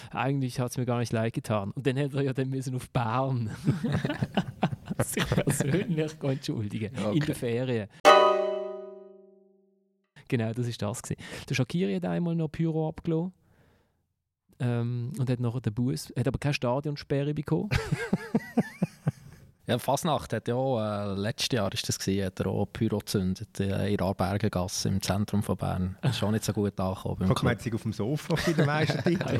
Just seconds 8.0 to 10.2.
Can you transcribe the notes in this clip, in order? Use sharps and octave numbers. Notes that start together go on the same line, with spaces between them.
G3 F#4 D#5 B5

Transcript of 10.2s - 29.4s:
Genau, das ist das gewesen. Der Shakiri hat einmal noch Pyro abgelassen ähm, und hat nachher den Bus, hat aber keine Stadionsperre bekommen. Ja, Fasnacht hat ja auch, äh, letztes Jahr ist das gewesen, hat er auch Pyro gezündet äh, in der Arbergengasse im Zentrum von Bern. Das ist schon nicht so gut angekommen. Guck mal, auf dem Sofa bei den meisten Titeln.